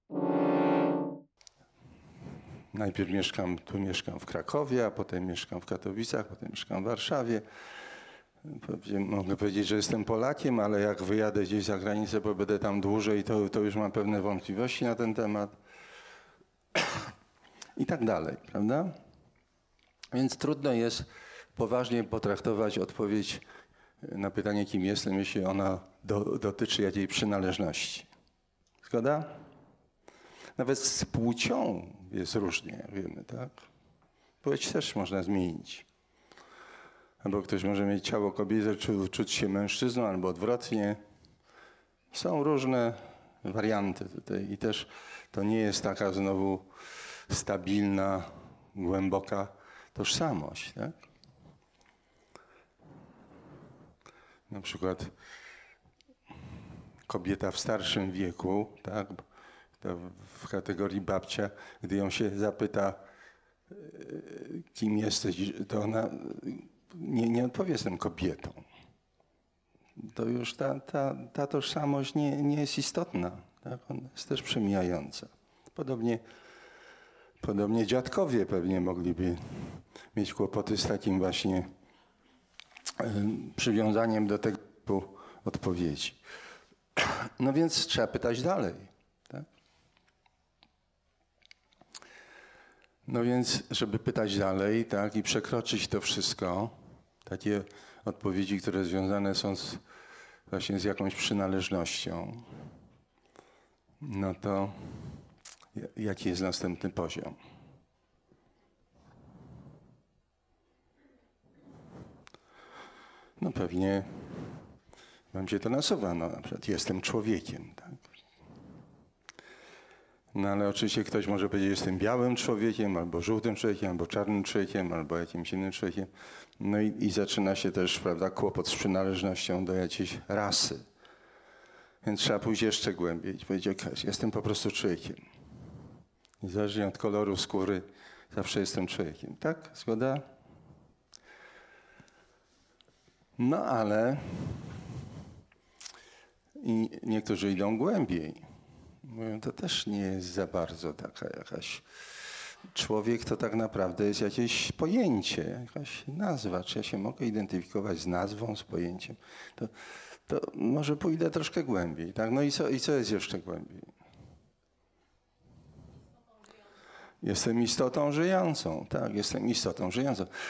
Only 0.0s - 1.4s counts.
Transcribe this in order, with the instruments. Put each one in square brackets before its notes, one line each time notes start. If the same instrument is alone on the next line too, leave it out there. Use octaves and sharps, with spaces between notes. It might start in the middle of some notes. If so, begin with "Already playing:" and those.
[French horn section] D3 D#3 F3 G3 C#4 D4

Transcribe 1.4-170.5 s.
Najpierw mieszkam, tu mieszkam w Krakowie, a potem mieszkam w Katowicach, potem mieszkam w Warszawie. Mogę powiedzieć, że jestem Polakiem, ale jak wyjadę gdzieś za granicę, bo będę tam dłużej, to, to już mam pewne wątpliwości na ten temat. I tak dalej, prawda? Więc trudno jest poważnie potraktować odpowiedź na pytanie, kim jestem, jeśli ona do, dotyczy jakiej przynależności. Zgoda? Nawet z płcią jest różnie, wiemy, tak? Płeć też można zmienić. Albo ktoś może mieć ciało kobiety, czy czuć się mężczyzną, albo odwrotnie. Są różne warianty tutaj i też to nie jest taka znowu stabilna, głęboka tożsamość. Tak? Na przykład kobieta w starszym wieku, tak, w kategorii babcia, gdy ją się zapyta, e, kim jesteś, to ona nie, nie odpowie, jestem kobietą. To już ta, ta, ta tożsamość nie, nie jest istotna. Tak? Ona jest też przemijająca. Podobnie, Podobnie dziadkowie pewnie mogliby mieć kłopoty z takim właśnie przywiązaniem do tego typu odpowiedzi. No więc trzeba pytać dalej. Tak? No więc, żeby pytać dalej tak, i przekroczyć to wszystko, takie odpowiedzi, które związane są z, właśnie z jakąś przynależnością, no to jaki jest następny poziom? No pewnie wam się to nasuwa, no na przykład jestem człowiekiem, tak? No ale oczywiście ktoś może powiedzieć, jestem białym człowiekiem, albo żółtym człowiekiem, albo czarnym człowiekiem, albo jakimś innym człowiekiem. No i, i zaczyna się też, prawda, kłopot z przynależnością do jakiejś rasy. Więc trzeba pójść jeszcze głębiej i powiedzieć, ok, jestem po prostu człowiekiem. Niezależnie od koloru skóry, zawsze jestem człowiekiem. Tak? Zgoda? No ale i niektórzy idą głębiej. To też nie jest za bardzo taka jakaś. Człowiek to tak naprawdę jest jakieś pojęcie, jakaś nazwa. Czy ja się mogę identyfikować z nazwą, z pojęciem? To, to może pójdę troszkę głębiej. Tak? No i co, i co jest jeszcze głębiej? Jestem istotą żyjącą, tak, jestem istotą żyjącą.